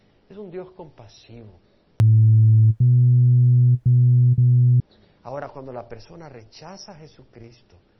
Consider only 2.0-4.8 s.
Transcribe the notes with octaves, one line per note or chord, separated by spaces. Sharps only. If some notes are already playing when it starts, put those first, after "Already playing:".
Already playing: A2
B2
B2
B2